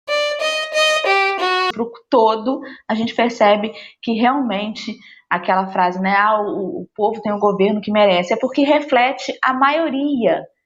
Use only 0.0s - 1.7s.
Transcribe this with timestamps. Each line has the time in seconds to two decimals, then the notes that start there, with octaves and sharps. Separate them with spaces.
0.09 D5
0.41 D#5
0.74 D#5
1.07 G4
1.39 F#4